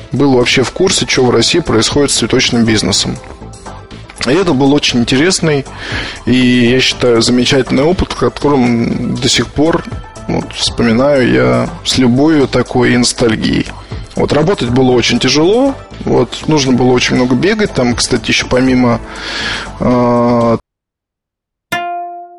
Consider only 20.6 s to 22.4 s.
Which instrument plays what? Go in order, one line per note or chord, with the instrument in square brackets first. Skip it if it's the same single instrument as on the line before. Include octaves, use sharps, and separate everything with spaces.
[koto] F4